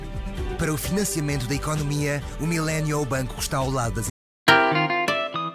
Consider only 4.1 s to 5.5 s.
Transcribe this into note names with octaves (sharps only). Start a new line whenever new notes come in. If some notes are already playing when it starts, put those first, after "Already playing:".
C4 E4 G4 A#4 G5
D#3 F4
F4
D5 E5
E3 D#6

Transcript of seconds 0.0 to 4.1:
Para o financiamento da economia, o Milênio é o banco que está ao lado das